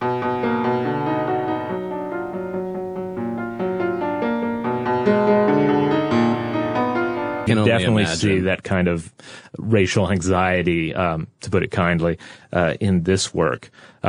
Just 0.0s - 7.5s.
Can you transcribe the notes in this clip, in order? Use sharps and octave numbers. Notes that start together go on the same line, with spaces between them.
B2
B2
A#3
B2
D3
D#4
F#4
D#4
F#3
D4
F4
F#3
F#3
F#3
F#3
A#2
F4
F#3
F4
D4
A#3
A#3
B2
B2
G#3
G#3
D3
D3
D#4
A#2
A#2
D#4
B3
F4
D4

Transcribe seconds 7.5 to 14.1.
can you definitely imagine. see that kind of racial anxiety, um, to put it kindly, uh, in this work. Uh,